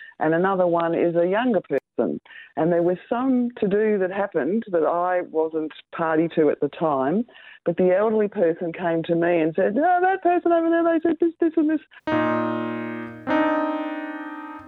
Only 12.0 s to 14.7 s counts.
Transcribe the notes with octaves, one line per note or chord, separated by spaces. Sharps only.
A#2 D#4
C4 D4 D#4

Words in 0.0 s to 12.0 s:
and another one is a younger person. And there was some to do that happened that I wasn't party to at the time, but the elderly person came to me and said, "No, that person over there, they said this, this, and this,"